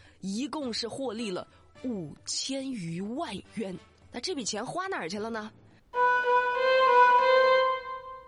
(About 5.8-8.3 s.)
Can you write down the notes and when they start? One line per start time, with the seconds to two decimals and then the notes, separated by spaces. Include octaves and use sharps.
5.95 B4
6.26 B4
6.58 C5
6.90 B4
7.22 C5